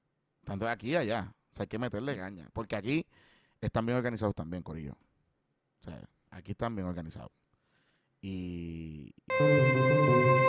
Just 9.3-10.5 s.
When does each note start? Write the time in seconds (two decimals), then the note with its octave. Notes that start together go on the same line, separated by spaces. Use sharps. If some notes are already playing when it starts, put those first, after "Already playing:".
Already playing: C5
9.40 D3
9.58 C3
9.74 C3 C5
9.90 D3
10.08 B2
10.24 C3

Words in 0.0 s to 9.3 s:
tanto aquí y allá, o sea, hay que meterle caña, porque aquí están bien organizados también, Corillo. O sea, aquí están bien organizados. Y,